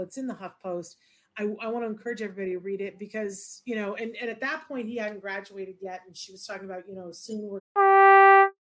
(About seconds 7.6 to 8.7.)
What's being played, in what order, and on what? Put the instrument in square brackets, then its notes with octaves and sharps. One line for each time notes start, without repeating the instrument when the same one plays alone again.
[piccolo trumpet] G4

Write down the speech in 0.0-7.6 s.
It's in the HuffPost. I, I want to encourage everybody to read it because you know, and, and at that point he hadn't graduated yet, and she was talking about you know, soon we're